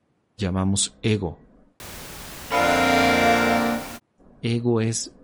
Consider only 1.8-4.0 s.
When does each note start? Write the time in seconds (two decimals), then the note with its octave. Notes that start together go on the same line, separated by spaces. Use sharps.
2.52 F2 D3 A#3 C4 D4 A#4 F5 B5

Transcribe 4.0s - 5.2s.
Ego es